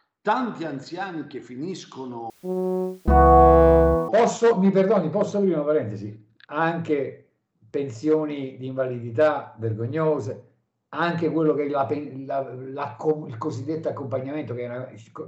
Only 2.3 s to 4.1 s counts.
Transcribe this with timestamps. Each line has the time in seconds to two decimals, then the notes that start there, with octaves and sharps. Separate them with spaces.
2.45 F#3
3.08 C#2 E3 B3 F#4 A#4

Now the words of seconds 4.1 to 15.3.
Posso, mi perdoni, posso aprire una parentesi? Anche pensioni di invalidità vergognose, anche quello che è la, la, la, il cosiddetto accompagnamento, che è una,